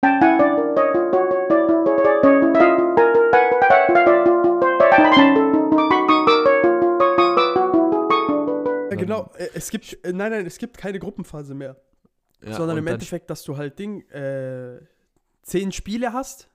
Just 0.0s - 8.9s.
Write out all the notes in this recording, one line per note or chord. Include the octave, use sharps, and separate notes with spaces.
C#4 G5 A5
E4 F#5 G#5
D4 D5
A#4
C#5 D#5
F4
F#4 C#5
C#5
E4 D5
E4
G#4 C#5
C#5
G#4 D5
C#4 C#5 D#5
E4
E5
F4 D#5 F5
F4
A#4 G#5 A#5
A#4
B4 F#5 G#5
B4
G5
C#5 E5 F#5
F4
F5
F4 D5 E5
F4
F4
C5
C#5 D5 E5
G5 A5
D#4
B5
C6
C#4 A5 B5
A4
D#4
D#4
D6
F#4 B5 C#6
D#4 C#6 D#6
A#4 D6 E6
C#5
F4
F4
C#5 C#6 D#6
F4 C#6 D#6
B4 D6 E6
F#4
E4
G#4
A4 C#6 D#6
D4
B4
B4